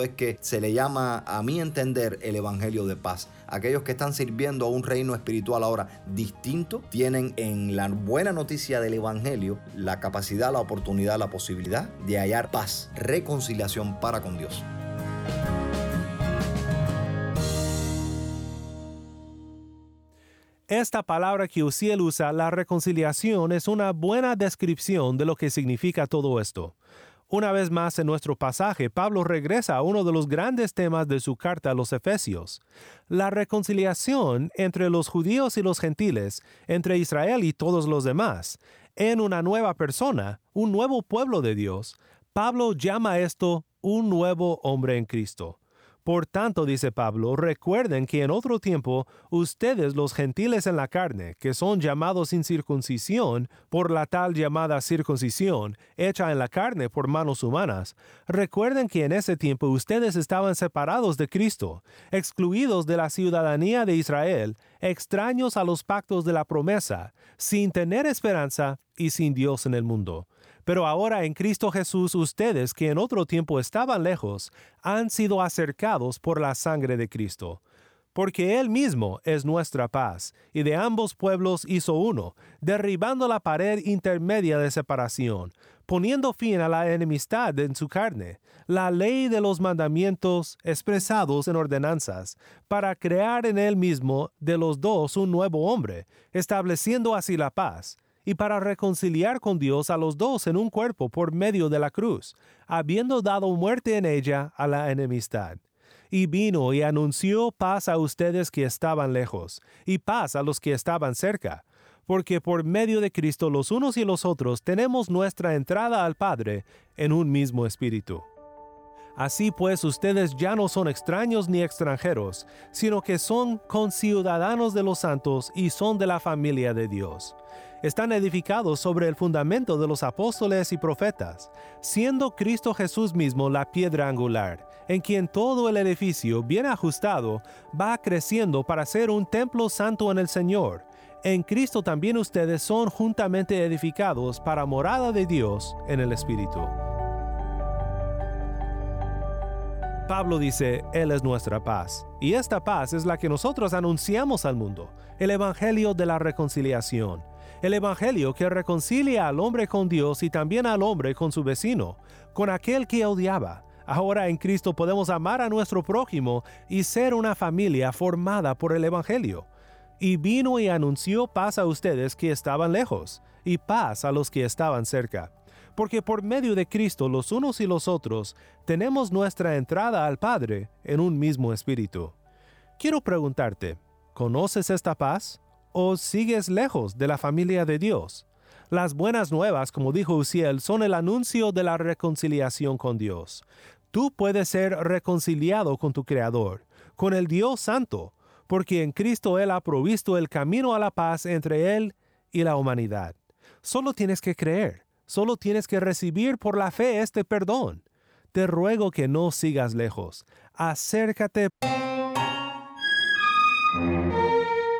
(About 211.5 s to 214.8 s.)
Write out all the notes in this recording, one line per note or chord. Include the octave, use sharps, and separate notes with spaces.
C4
C#4 A#5
G#6
D#6
F2
A#4